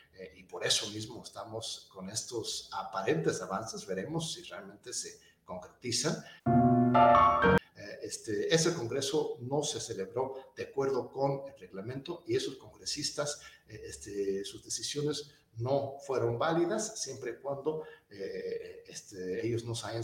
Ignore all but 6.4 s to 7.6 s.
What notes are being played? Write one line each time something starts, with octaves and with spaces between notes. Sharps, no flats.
B2 F4
D5 D#5 F5 A5 E6
C#6
F#1 A#4 G6